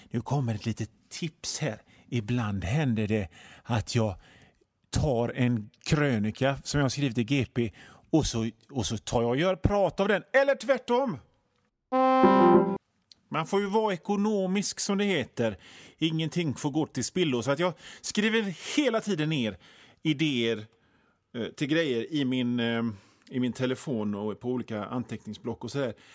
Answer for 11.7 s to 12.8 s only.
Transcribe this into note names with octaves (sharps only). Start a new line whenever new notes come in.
C4
G3
F3
G3